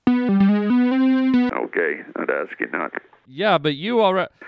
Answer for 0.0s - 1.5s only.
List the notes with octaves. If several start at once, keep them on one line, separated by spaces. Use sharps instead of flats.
B3
G3
G3
G#3
B3
C4
B3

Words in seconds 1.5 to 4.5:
Okay, I'd ask you not. Yeah, but you already.